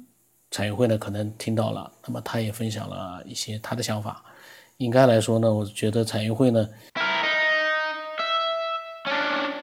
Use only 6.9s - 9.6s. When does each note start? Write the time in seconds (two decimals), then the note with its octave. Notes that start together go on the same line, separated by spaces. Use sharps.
6.97 E4 A#4
7.23 D#4
8.20 E5
9.07 C#4 D4